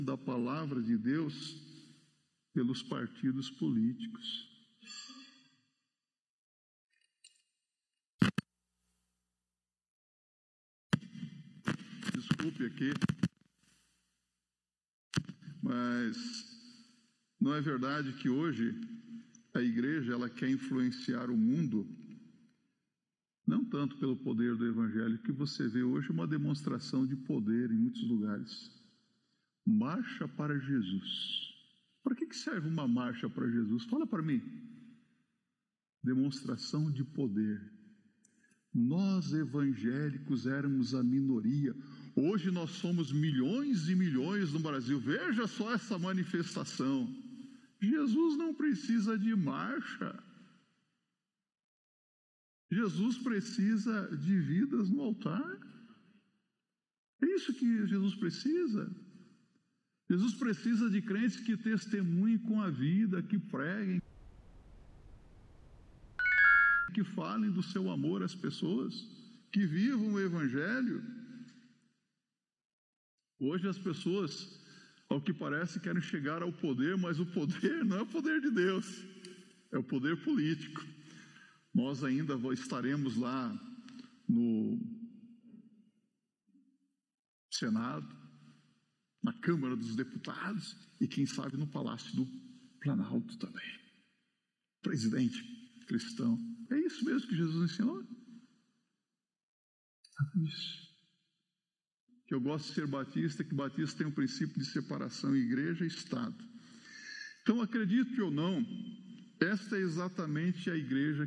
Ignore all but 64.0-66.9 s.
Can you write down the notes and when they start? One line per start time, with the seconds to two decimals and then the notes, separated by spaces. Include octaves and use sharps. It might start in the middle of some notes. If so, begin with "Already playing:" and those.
66.19 F#6
66.26 C#7
66.32 A6
66.38 G#6
66.44 F6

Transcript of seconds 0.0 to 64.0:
da palavra de Deus pelos partidos políticos. Desculpe aqui, mas não é verdade que hoje a igreja ela quer influenciar o mundo não tanto pelo poder do evangelho que você vê hoje uma demonstração de poder em muitos lugares. Marcha para Jesus. Que serve uma marcha para Jesus? Fala para mim. Demonstração de poder. Nós evangélicos éramos a minoria. Hoje nós somos milhões e milhões no Brasil. Veja só essa manifestação. Jesus não precisa de marcha. Jesus precisa de vidas no altar. É isso que Jesus precisa. Jesus precisa de crentes que testemunhem com a vida, que preguem,